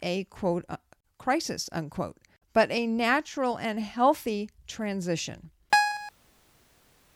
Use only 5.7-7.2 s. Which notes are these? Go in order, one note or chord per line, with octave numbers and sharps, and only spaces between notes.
G#5